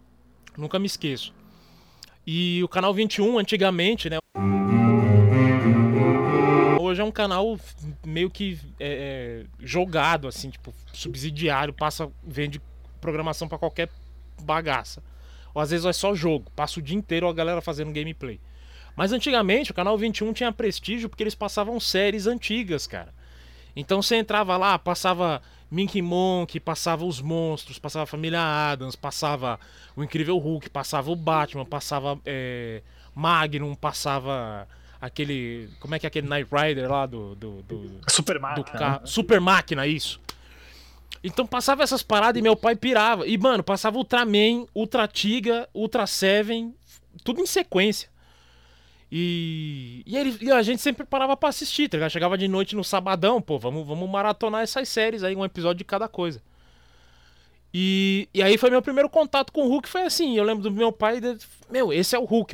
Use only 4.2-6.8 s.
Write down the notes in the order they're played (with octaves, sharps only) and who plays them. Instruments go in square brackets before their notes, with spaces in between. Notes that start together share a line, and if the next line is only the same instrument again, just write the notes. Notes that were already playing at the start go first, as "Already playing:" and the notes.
[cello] G2 [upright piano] G4
[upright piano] G4
[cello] A#2 [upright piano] G4
[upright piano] G4
G#4
[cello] G#2 [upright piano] G4
[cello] C3
[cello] A#2 [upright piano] F4
[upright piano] G4
[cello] C3 [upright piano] G#4
[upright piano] F4
G4
[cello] D3 [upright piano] G4
[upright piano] G#4
G4
F4